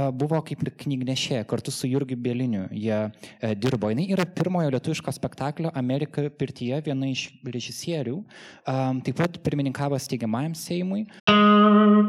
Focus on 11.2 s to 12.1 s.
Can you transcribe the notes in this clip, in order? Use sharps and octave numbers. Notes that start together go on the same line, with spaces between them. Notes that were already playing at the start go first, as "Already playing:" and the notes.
G#3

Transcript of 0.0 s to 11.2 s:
buvo kaip knygnešė kartu su Jurgiu Bieliniu. Jie dirbo. Jinai yra pirmojo lietuviško spektaklio Amerika pirtyje viena iš režisierių. Taip pat pirmininkavo steigiamajam Seimui,